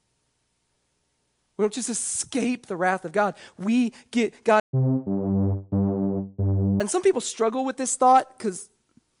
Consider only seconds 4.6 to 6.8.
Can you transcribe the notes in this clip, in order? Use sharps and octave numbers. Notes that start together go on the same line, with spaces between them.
C3
G2
G2
G2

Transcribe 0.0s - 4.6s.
We don't just escape the wrath of God, we get God.